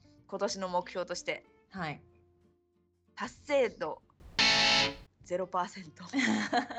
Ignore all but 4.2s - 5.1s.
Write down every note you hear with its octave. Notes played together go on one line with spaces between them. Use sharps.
A3 C#4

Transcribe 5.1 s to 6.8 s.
0%